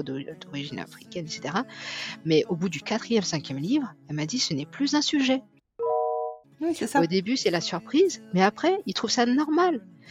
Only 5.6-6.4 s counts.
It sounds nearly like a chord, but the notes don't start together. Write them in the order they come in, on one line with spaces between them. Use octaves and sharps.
A#4 B5 D#5 F#5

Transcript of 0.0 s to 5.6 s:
d'ori- d'origine africaine, etc. Mais au bout du quatrième, cinquième livre, elle m'a dit ce n'est plus un sujet.